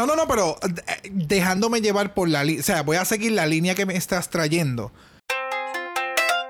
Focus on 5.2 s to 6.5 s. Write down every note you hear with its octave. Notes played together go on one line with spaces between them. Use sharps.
C4
G#4
F4
C4
C4 E5
F5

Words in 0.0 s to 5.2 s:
no, no, no, pero eh, dejándome llevar por la línea. O sea, voy a seguir la línea que me estás trayendo.